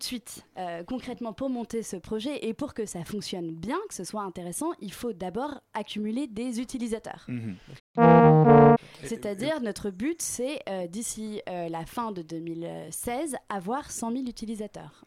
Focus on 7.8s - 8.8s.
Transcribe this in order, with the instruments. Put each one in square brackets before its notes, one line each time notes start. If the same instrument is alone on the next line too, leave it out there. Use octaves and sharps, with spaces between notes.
[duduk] E3 [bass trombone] A#3
[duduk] D#3
[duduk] D3 [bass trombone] A#3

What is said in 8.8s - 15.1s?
C'est-à-dire, notre but, c'est euh, d'ici euh, la fin de 2016, avoir 100 000 utilisateurs